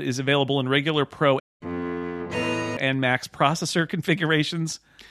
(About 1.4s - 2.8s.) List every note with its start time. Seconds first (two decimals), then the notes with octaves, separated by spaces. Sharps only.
1.62 F2
2.30 E2 A2 B3 D#5 A#5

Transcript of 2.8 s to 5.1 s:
and Max processor configurations.